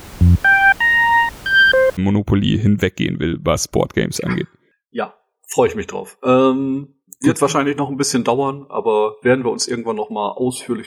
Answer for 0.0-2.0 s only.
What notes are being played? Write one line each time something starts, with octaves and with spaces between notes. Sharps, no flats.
F2
G5
A#5
G6
C5